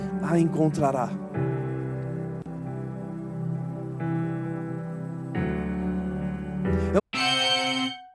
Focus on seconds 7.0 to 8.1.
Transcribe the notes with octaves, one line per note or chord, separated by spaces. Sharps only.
C4 E5 F#5 G6 C#7